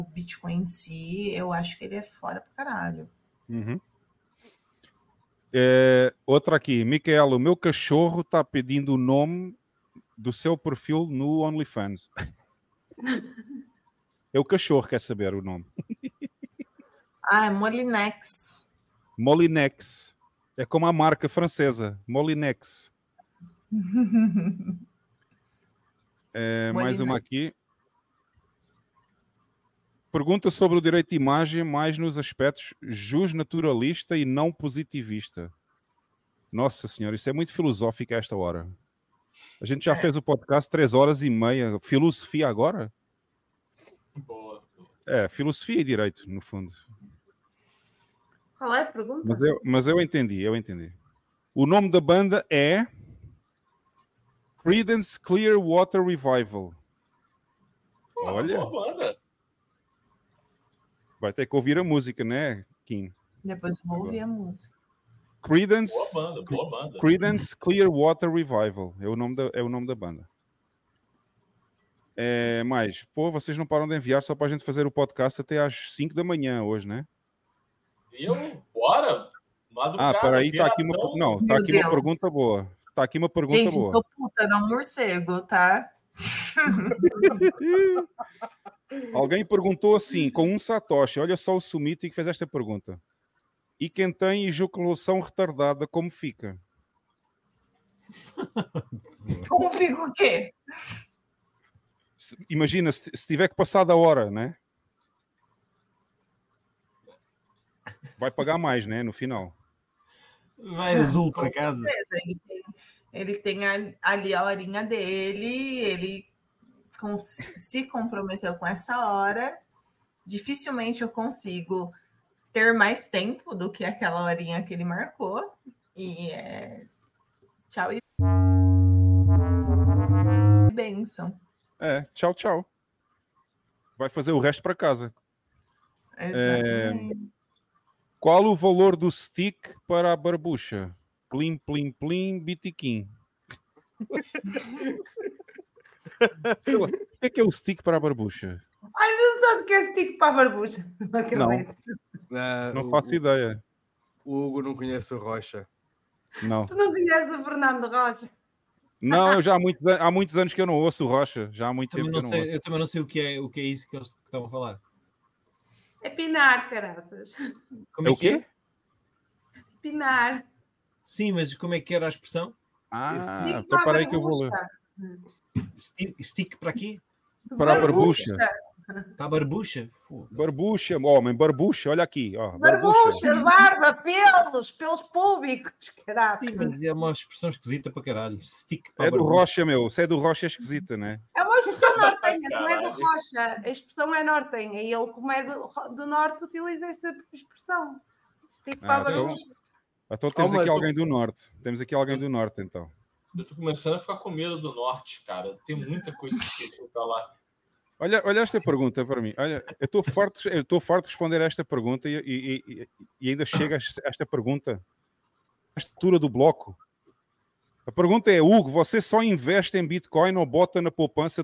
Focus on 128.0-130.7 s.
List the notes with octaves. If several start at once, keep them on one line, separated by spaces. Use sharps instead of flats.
F#2
F#2
F2
E2
F2
F#2
G2
G2
G#2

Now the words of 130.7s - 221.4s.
benção. É, tchau, tchau. Vai fazer o resto para casa. É, qual o valor do stick para a barbucha? Plim, plim, plim, bitiquim. Sei lá, O que é que é o stick para a barbucha? Ai, não sei o que é stick para a barbucha. Não acredito. Ah, Não o- faço ideia. O Hugo não conhece o Rocha. Não. Tu não conheces o Fernando Rocha? Não, eu já há muitos, há muitos anos que eu não ouço o Rocha. Já há muito Também tempo não que eu não sei, ouço. eu também não sei o que é, o que é isso que eles que estavam a falar. É pinar, caraças. Como É é, o que é? quê? Pinar. Sim, mas como é que era a expressão? Ah, então para a parei que eu vou ler. barbucha. Stick, stick para aqui? Para a barbucha. Para a barbucha? Foda-se. Barbucha, homem, barbucha, olha aqui, ó. Barbucha, barba, pelos, pelos públicos, caraca. Sim, mas é uma expressão esquisita para caralho. Stick para É a do barbucha. Rocha, meu. Se é do Rocha é esquisita, né? É uma expressão nortenha, não é do Caralho. Rocha. A expressão é nortenha e ele, como é do, do Norte, utiliza essa expressão. Stick para a Ah, então, barbucha. então temos Oh, aqui tu- alguém do Norte. Temos aqui alguém do Norte, então. Eu tô começando a ficar com medo do norte, cara. Tem muita coisa esquecida pra lá. Olha, olha esta pergunta para mim. Olha, eu estou farto, eu estou farto de responder a esta pergunta e, e- e- ainda chega a esta- esta pergunta, a estrutura do bloco. A pergunta é, Hugo, você só investe em Bitcoin ou bota na poupança